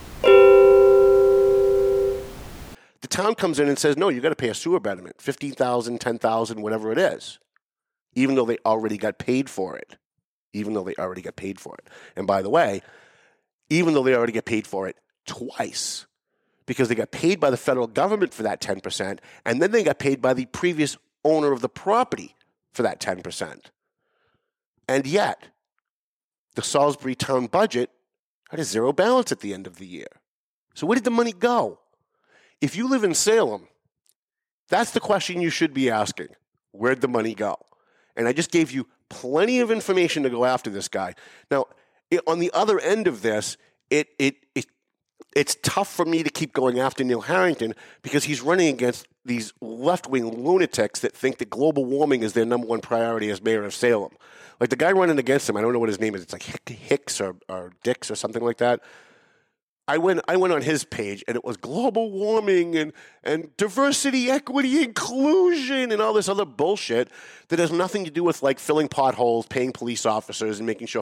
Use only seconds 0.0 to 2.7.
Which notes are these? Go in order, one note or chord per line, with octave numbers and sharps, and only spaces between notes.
G4 B4 C5